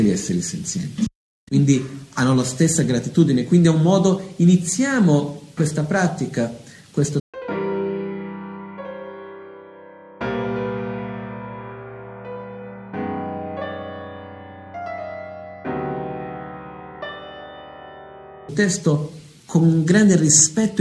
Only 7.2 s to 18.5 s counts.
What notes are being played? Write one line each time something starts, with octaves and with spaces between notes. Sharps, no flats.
C5
B4
G2 E3 G3 A#4
C#5
C5
C2 A#2 G3 A#3 C5
B4
A#4
B4
B4
F#2 D#3 G#3 B3
C#5
D5
F5
E5
D#5
D2 C3 D#3 F#3 B3
D5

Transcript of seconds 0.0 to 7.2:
gli esseri senzienti. Quindi hanno la stessa gratitudine. Quindi è un modo, iniziamo questa pratica, questo